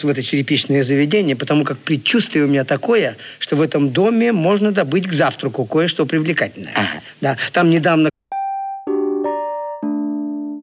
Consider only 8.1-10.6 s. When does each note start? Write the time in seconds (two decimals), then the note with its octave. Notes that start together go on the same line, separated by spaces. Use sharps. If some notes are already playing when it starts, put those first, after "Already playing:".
8.32 G5
8.87 D4 F#4 G4
9.24 D5 A#5
9.83 A3 D4